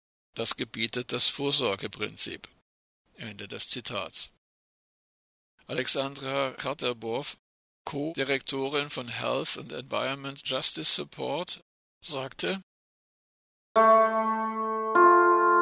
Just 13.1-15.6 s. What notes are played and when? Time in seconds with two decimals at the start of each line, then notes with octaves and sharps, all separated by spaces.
13.76 A3
14.95 F4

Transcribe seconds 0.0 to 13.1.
Das gebietet das Vorsorgeprinzip. Ende des Zitats. Alexandra Karterbow, Co-Direktorin von Health and Environment Justice Support, sagte,